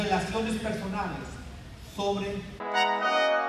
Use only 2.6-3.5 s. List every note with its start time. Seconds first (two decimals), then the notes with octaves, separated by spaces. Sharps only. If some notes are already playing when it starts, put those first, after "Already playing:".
Already playing: G#3 B3 E4
2.73 F#5 A#5
3.01 A#3 C#4 F#4 D#5 F#5